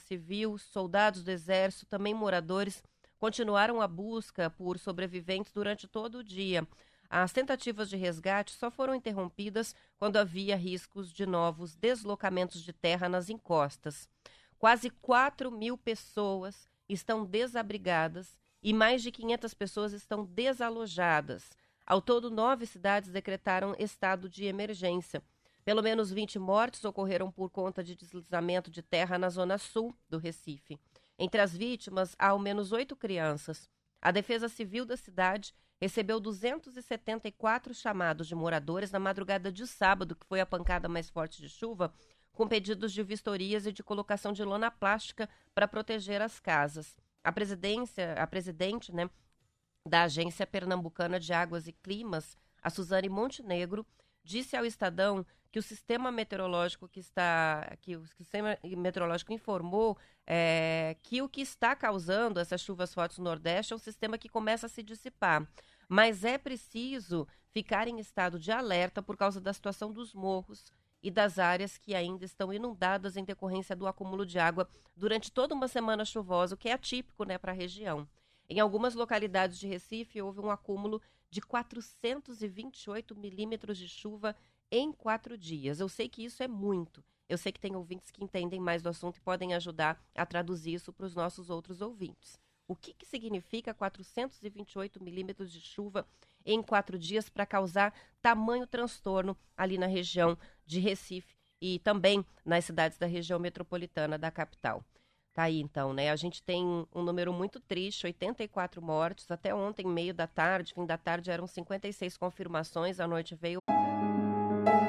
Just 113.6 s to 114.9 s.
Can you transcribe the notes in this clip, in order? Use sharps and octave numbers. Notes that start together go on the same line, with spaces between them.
G#2 E5 G#5
D4
G#3
G#2
G#3
G#3
A3 E5 G#5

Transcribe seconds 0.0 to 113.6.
Civil, soldados do Exército, também moradores, continuaram a busca por sobreviventes durante todo o dia. As tentativas de resgate só foram interrompidas quando havia riscos de novos deslocamentos de terra nas encostas. Quase 4 mil pessoas estão desabrigadas e mais de 500 pessoas estão desalojadas. Ao todo, nove cidades decretaram estado de emergência. Pelo menos 20 mortes ocorreram por conta de deslizamento de terra na zona sul do Recife. Entre as vítimas, há ao menos oito crianças. A Defesa Civil da cidade recebeu 274 chamados de moradores na madrugada de sábado, que foi a pancada mais forte de chuva, com pedidos de vistorias e de colocação de lona plástica para proteger as casas. A presidência, a presidente, né, da Agência Pernambucana de Águas e Climas, a Suzane Montenegro, disse ao Estadão que o sistema meteorológico que está, que o sistema meteorológico informou é, que o que está causando essas chuvas fortes no Nordeste é um sistema que começa a se dissipar. Mas é preciso ficar em estado de alerta por causa da situação dos morros e das áreas que ainda estão inundadas em decorrência do acúmulo de água durante toda uma semana chuvosa, o que é atípico né, para a região. Em algumas localidades de Recife, houve um acúmulo de 428 milímetros de chuva em quatro dias. Eu sei que isso é muito. Eu sei que tem ouvintes que entendem mais do assunto e podem ajudar a traduzir isso para os nossos outros ouvintes. O que, que significa 428 milímetros de chuva em quatro dias para causar tamanho transtorno ali na região de Recife e também nas cidades da região metropolitana da capital? Tá aí então, né? A gente tem um número muito triste, 84 mortes. Até ontem, meio da tarde, fim da tarde, eram 56 confirmações. À noite veio